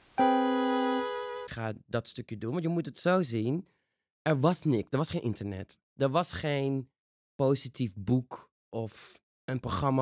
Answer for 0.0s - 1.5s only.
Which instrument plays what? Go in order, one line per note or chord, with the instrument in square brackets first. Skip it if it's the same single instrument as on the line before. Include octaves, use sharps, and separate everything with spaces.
[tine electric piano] C4 G5 [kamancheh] G#4 B4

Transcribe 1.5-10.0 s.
ga dat stukje doen. Want je moet het zo zien. Er was niks. Er was geen internet. Er was geen positief boek of een programma